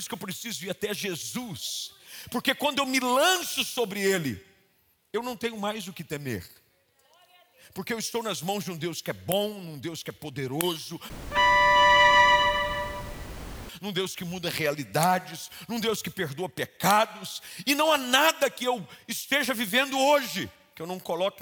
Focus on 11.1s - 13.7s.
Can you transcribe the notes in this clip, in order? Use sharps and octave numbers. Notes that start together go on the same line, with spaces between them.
D5 B5